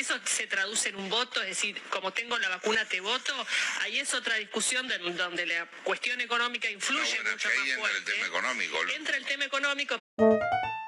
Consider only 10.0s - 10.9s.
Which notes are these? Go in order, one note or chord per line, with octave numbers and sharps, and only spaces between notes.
A3 D#5
D#5
F5
F#5
A5